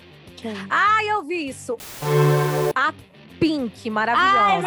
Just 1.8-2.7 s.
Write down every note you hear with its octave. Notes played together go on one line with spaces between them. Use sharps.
D3 F#4 A4 C5